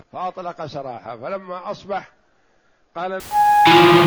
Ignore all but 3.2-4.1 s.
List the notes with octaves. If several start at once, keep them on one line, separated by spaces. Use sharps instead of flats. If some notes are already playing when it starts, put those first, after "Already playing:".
G#5
E3 F3